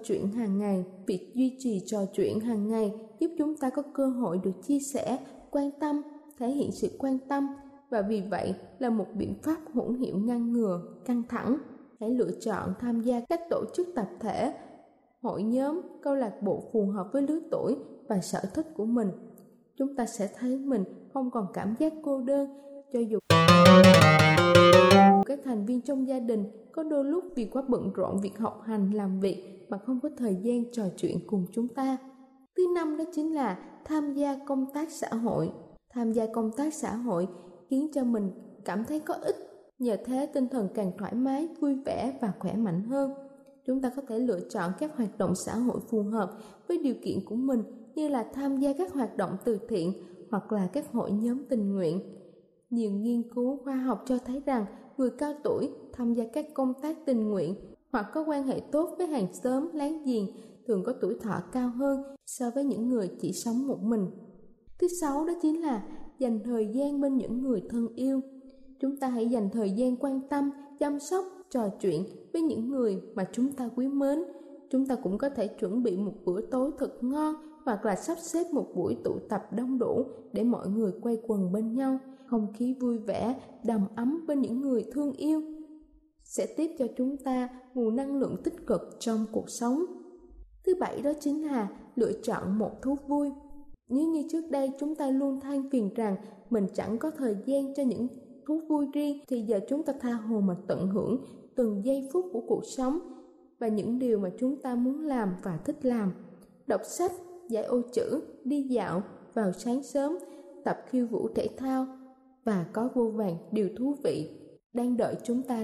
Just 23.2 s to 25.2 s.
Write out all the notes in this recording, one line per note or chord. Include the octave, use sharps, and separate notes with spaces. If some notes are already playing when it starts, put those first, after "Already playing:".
E3
F3
F#3
F#3
E3
D#3
D#3
F3
F3
F#3
G3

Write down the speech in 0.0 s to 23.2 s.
chuyện hàng ngày. Việc duy trì trò chuyện hàng ngày giúp chúng ta có cơ hội được chia sẻ, quan tâm, thể hiện sự quan tâm và vì vậy là một biện pháp hữu hiệu ngăn ngừa căng thẳng. Hãy lựa chọn tham gia các tổ chức tập thể, hội nhóm, câu lạc bộ phù hợp với lứa tuổi và sở thích của mình. Chúng ta sẽ thấy mình không còn cảm giác cô đơn cho dù